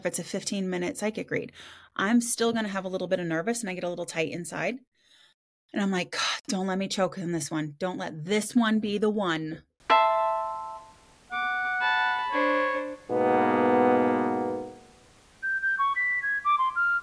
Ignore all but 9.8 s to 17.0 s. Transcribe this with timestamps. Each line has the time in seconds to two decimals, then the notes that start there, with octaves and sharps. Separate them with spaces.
9.90 E5 A5 C6
11.32 F#5 D6
11.81 A5 B5
12.32 D4 C5 C#5
13.11 G#2 B2 A#3 B3
15.43 G6
15.62 G6
15.79 C#6
15.96 B6
16.22 G#6
16.45 D6
16.58 C6
16.76 F6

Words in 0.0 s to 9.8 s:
if it's a 15 minute psychic read, I'm still going to have a little bit of nervous and I get a little tight inside. And I'm like, don't let me choke on this one. Don't let this one be the one